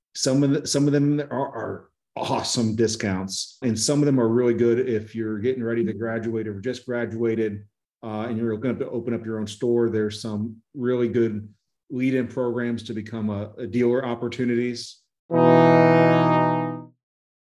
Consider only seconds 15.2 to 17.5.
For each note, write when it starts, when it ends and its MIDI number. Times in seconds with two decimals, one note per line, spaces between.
15.33 16.85 47
15.33 16.85 52
15.33 16.85 63